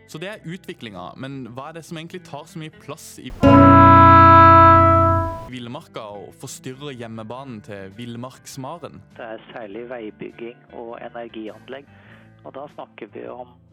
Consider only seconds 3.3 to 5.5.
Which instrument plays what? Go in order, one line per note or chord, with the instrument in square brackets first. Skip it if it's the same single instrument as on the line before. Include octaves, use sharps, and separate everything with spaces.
[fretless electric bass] F#2 B2 B3 [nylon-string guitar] C#4 [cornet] E4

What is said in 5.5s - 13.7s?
villmarka og forstyrrer hjemmebanen til villmarksmaren? Det er særlig veibygging og energianlegg, og da snakker vi om